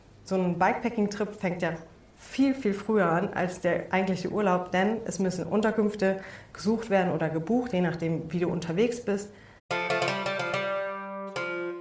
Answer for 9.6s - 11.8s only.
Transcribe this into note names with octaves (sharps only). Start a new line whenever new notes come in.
F3 A3
F3 A3
F3
G3
G3
F3
G3
F3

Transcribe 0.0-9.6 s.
So ein Bikepacking-Trip fängt ja viel, viel früher an als der eigentliche Urlaub, denn es müssen Unterkünfte gesucht werden oder gebucht, je nachdem, wie du unterwegs bist.